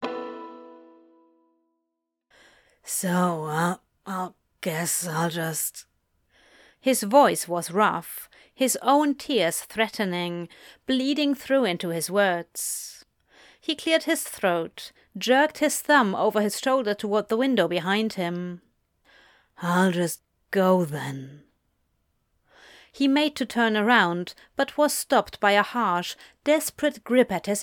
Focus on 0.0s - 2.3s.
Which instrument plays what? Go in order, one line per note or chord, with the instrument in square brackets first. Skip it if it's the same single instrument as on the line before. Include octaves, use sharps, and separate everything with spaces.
[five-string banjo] B3 D4 E4 A4 B4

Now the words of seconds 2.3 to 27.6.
So, uh, I'll guess I'll just. His voice was rough, his own tears threatening, bleeding through into his words. He cleared his throat, jerked his thumb over his shoulder toward the window behind him. I'll just Go then. He made to turn around, but was stopped by a harsh, desperate grip at his